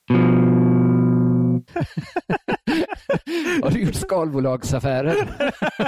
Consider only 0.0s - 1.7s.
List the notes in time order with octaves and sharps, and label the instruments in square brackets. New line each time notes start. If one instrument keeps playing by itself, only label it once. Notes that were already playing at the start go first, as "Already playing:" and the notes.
[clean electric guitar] B2 F3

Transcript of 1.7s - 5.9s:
har du gjort skalbolagsaffärer?